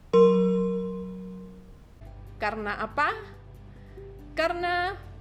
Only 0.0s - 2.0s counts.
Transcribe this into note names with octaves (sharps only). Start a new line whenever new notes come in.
F#3 A#4 C6